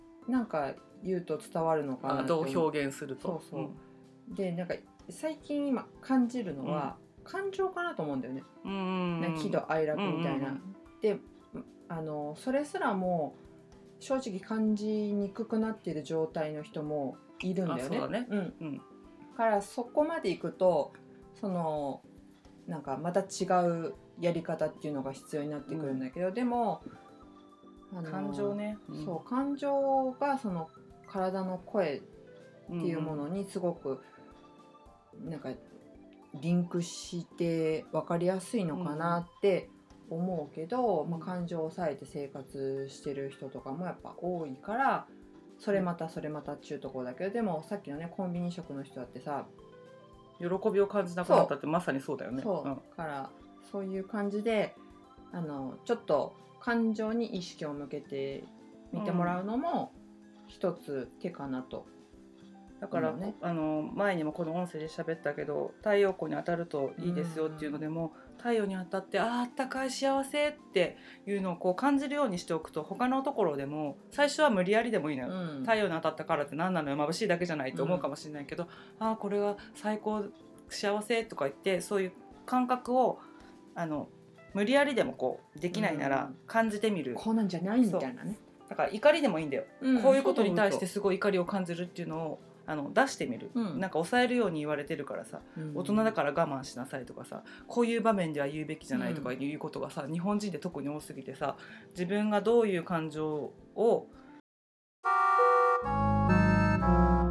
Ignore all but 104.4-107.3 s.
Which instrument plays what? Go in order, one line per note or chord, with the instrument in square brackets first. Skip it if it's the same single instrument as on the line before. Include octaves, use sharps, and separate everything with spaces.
[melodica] F#4 G4 A#4
[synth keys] B4
[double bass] G#1 [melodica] C#4 C#5
[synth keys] F#3 [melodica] D#4 A5 E6
[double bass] B1 F3 [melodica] C#4 E4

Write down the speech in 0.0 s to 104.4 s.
なんか言うと伝わるのかなどう表現すると。そうそう。でなんか最近今感じるのは、感情かなと思うんだよね、うん喜怒哀楽みたいな。うんであのそれすらも正直感じにくくなっている状態の人もいるんだよね。うだね。うん、うん。だからそこまでいくとそのなんかまた違うやり方っていうのが必要になってくるんだけど、でもあの感情ね。そう感情がその体の声っうんていうものにすごくなんかリンクして分かりやすいのかなって思うけど、まあ、感情を抑えて生活してる人とかもやっぱ多いからそれまたそれまたっちゅうところだけどでもさっきのねコンビニ食の人だってさ喜びを感じなくなったってまさにそうだよね。そう、ん。からそういう感じであのちょっと感情に意識を向けて見てもらうのも一つ手かなと。だから、うんね。あの前にもこの音声で喋ったけど太陽光に当たるといいですよっていうのでも、太陽に当たってあーあったかい幸せっていうのをこう感じるようにしておくと他のところでも最初は無理やりでもいいのよ、うん。太陽に当たったからって何なのよ眩しいだけじゃないと思うかもしれないけど、ああこれは最高幸せとか言ってそういう感覚をあの無理やりでもこうできないならうん。感じてみる、こうなんじゃないみたいなね。だから怒りでもいいんだよ、うん。こういうことに対してすごい怒りを感じるっていうのをあの出してみる、うん。なんか抑えるように言われてるからさうん。大人だから我慢しなさいとかさこういう場面では言うべきじゃないとかいうことがさ、日本人で特に多すぎてさ自分がどういう感情を